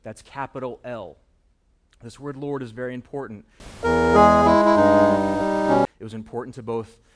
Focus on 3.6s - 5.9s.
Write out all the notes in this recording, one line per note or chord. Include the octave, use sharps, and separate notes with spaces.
E2 A#4
G#3 G#4
G#3 E4
E4
G2 D#4
G3
G3
B2 C#4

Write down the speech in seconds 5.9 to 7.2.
It was important to both